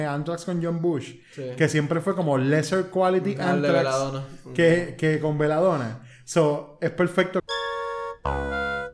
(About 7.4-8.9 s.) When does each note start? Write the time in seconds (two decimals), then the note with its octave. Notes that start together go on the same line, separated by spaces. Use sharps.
7.49 A#4 C#5 G#6 A6
8.25 C#2 B4
8.51 F5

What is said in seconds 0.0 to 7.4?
es Anthrax con John Bush. Sí. Que siempre fue como lesser quality Anthrax que, que con Veladona. So, es perfecto